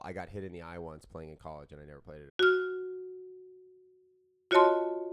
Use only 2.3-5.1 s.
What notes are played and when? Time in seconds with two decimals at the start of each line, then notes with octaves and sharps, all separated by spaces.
2.39 F#4 F6
4.51 F4 F#4 C#5 D#5 A5 C6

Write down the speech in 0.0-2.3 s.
I got hit in the eye once playing in college, and I never played it